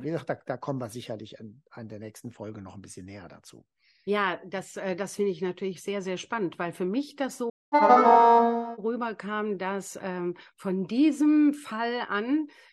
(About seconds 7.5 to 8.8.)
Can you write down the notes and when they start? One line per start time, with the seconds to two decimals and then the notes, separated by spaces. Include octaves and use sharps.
7.73 D4
7.81 G#3
7.88 B3
7.96 A4
8.03 A#3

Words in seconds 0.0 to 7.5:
wie gesagt, da, da kommen wir sicherlich in, in der nächsten Folge noch ein bisschen näher dazu. Ja, das, äh, das finde ich natürlich sehr, sehr spannend, weil für mich das so